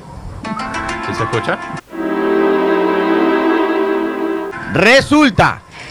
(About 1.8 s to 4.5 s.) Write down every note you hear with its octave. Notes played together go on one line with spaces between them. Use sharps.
F#3 A3 C4 D#4 E4 G4